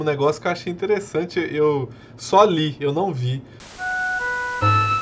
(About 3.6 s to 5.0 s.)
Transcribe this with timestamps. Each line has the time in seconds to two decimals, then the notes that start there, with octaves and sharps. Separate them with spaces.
3.80 F#5
4.20 B4
4.62 G#2 A4 E6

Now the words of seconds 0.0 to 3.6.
negócio que eu achei interessante. Eu só li, eu não vi.